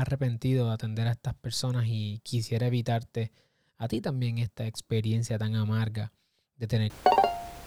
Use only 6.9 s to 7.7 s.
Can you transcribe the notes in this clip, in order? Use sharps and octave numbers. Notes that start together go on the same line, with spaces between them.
F#5
A#5
G5
F5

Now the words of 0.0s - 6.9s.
arrepentido de atender a estas personas y quisiera evitarte a ti también esta experiencia tan amarga de tener